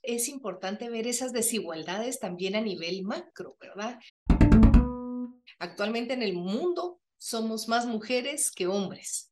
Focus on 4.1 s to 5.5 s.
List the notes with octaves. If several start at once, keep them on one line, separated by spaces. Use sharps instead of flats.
D4
D4
A3
C#4
B3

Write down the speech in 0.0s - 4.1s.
Es importante ver esas desigualdades también a nivel macro, ¿verdad?